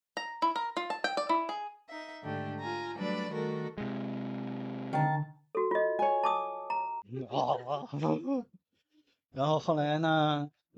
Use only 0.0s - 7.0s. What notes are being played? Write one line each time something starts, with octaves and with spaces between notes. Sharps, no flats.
A#5
E4
A#4
F4
A5
G5
D5
E4
G#4
D#4 E5
G#2 D3 A3 D4 G4
F4 G#5 A#5
F#3 G3 A3 D4 B4 D5
D#3 G3 A3 F#4 A4 A#4
C3 G#3
D3 D#3 A5
F#4 A4
F4 D#5
C#5 G#5
A5 D6 D#6
A#5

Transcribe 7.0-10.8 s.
嗯哦。然后后来呢，